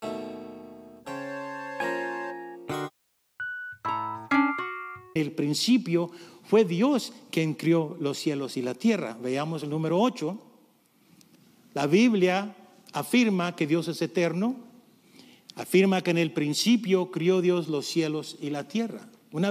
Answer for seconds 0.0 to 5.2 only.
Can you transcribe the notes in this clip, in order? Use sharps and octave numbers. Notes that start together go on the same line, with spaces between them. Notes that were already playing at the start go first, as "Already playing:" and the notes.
D#2 B2 A3
C#3 C5 C#5 G5 A5
F3 A#3 C#4 G#5 A#5
D3 F#4 G4 A#4 D#5 C6 C#6
F#6
A2 A#5 B5 E6
C#4 D4 D6 F6 C7
F#4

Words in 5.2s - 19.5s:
el principio fue Dios quien crió los cielos y la tierra. Veamos el número 8. La Biblia afirma que Dios es eterno, afirma que en el principio crió Dios los cielos y la tierra. Una